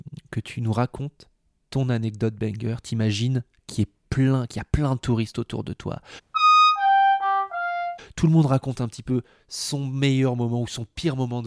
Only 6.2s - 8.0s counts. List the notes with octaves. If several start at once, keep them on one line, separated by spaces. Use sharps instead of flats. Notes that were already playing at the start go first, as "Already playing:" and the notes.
D#6
G5
G4
F5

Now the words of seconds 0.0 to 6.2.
que tu nous racontes ton anecdote banger. T'imagines qu'il y ait plein, qu'il y a plein de touristes autour de toi.